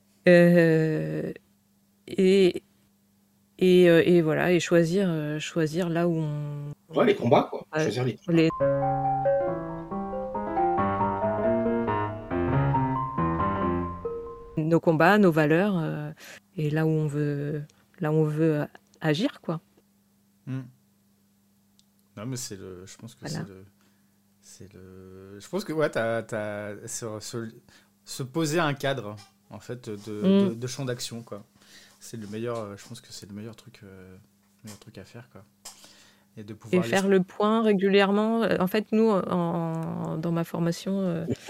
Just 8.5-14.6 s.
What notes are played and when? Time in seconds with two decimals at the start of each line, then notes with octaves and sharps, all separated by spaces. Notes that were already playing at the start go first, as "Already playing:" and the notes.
Already playing: C6
8.60 C#3 C#4 C#5
8.82 G5
9.04 G5
9.25 C#5
9.40 F4
9.47 E3 E4 C#6
9.69 A#5
9.91 G3 G4 C#6
10.13 C5
10.34 G#3 G#4 A#5
10.47 E4
10.56 F3 F4 G5
10.78 G2 G3 C#6
10.99 G2 G3 A#5
11.22 G#2 G#3 E5
11.38 G#3
11.43 A#2 A#3 E5
11.65 A#2 A#3 A#4
11.87 G#2 G#3 A#4
12.09 E5
12.31 F2 F3 E5
12.48 C3
12.52 C#2 C#3 A#5
12.74 C3 A#5
12.96 C6
13.18 E2 E3 C6
13.39 G2 G3 C6
13.55 G3
13.61 F2 F3 C6
13.83 C6
14.05 A#4
14.26 C6